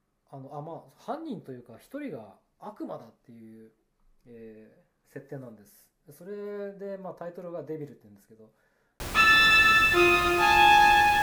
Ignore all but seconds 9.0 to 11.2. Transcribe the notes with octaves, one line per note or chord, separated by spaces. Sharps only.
E6 A6
F4 D#6
G#5 A5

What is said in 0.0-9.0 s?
あのあまあ犯人というか一人が悪魔だっていう、えー設定なんです。それで、まあ、タイトルが「デビル」って言うんですけど